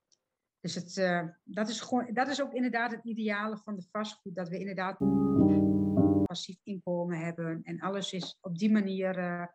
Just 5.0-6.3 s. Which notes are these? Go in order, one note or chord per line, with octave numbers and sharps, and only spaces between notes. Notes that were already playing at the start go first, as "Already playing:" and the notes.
Already playing: C#2 C#3 G3 C#4 G#4
G2 D#3 G3
G2 D#3 G3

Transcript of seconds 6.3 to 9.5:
passief inkomen hebben. En alles is op die manier,